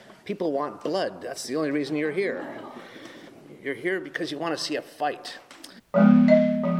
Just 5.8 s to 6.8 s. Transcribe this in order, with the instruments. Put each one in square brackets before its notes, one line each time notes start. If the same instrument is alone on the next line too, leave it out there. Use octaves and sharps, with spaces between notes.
[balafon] F3 G#3 B3
D#5
F3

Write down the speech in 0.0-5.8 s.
People want blood. That's the only reason you're here. You're here because you want to see a fight.